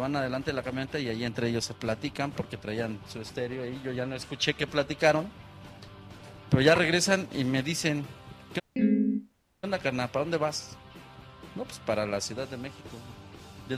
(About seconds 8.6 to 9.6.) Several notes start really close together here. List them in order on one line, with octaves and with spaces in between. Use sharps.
C4 A3 G#3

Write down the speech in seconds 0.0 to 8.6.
van adelante de la camioneta y ahí entre ellos se platican porque traían su estéreo ahí. Yo ya no escuché que platicaron. Pero ya regresan y me dicen, ¿qué